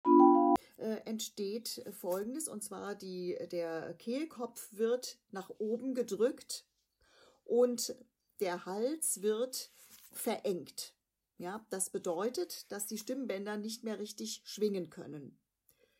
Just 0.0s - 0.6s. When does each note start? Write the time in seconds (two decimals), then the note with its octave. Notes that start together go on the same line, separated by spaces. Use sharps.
0.05 B3 D4 F4 B5
0.20 G5
0.35 F5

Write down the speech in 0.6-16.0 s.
äh, entsteht Folgendes, und zwar die, der Kehlkopf wird nach oben gedrückt und der Hals wird verengt. Ja, das bedeutet, dass die Stimmbänder nicht mehr richtig schwingen können.